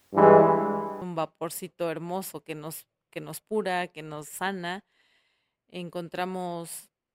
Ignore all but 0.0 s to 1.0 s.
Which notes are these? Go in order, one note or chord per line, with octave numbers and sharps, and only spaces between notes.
G2 E3 G#3